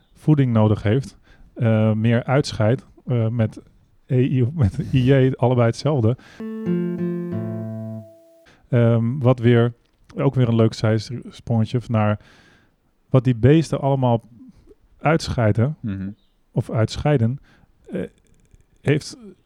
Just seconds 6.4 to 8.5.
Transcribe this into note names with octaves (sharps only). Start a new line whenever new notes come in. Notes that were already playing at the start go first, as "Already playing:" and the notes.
Already playing: A3
F3
F3
A2